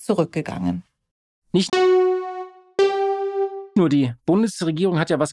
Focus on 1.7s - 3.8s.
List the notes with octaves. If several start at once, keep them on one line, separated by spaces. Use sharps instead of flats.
F#4
G4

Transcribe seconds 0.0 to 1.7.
zurückgegangen. Nicht